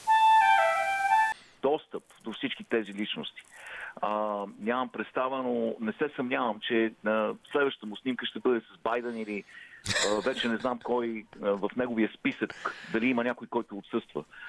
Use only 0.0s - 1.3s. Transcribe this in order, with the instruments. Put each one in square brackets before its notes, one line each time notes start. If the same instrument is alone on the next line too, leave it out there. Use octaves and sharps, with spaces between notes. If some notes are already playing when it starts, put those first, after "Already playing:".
[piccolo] A5
G5
E5
G5
G5
A5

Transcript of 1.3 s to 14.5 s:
достъп до всички тези личности. А, нямам представа, но не се съмнявам, че на следващата му снимка ще бъде с Байден или а, вече не знам кой а, в неговия списък, дали има някой, който отсъства.